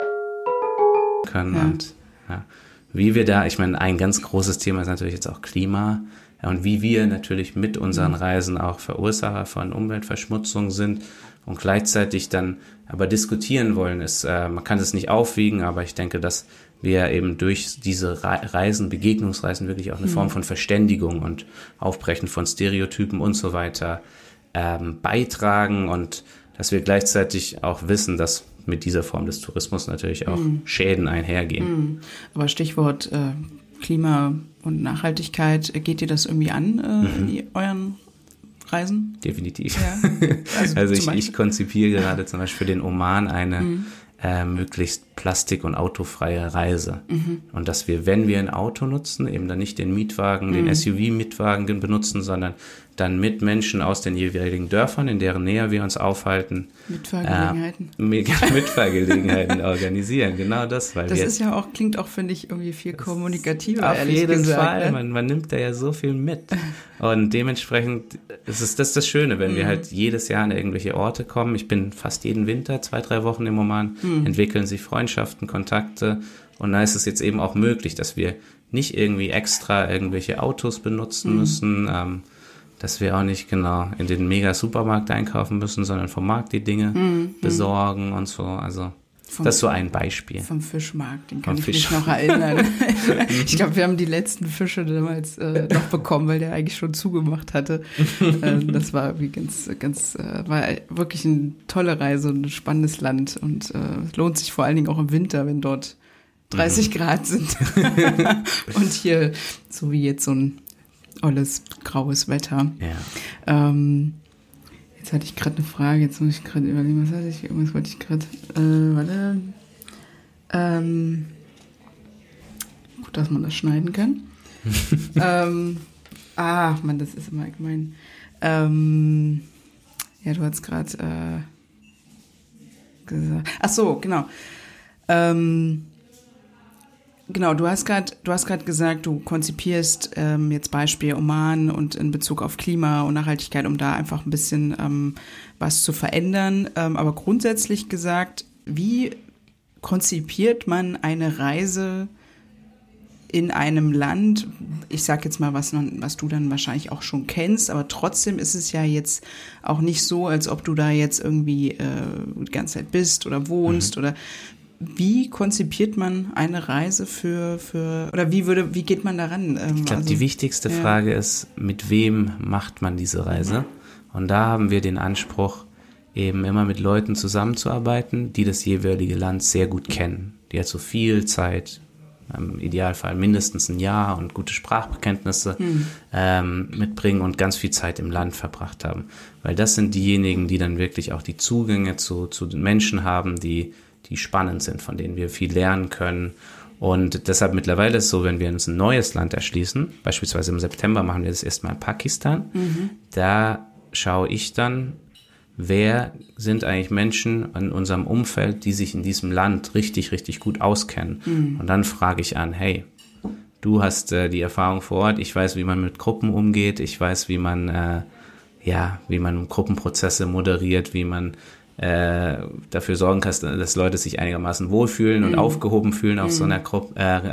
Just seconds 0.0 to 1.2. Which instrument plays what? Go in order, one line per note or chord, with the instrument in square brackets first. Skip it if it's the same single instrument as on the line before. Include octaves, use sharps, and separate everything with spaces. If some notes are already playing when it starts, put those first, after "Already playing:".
Already playing: [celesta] G#4 D5 F5 F6
B4 B5
A4 A5
G#4 G#5
A4 A5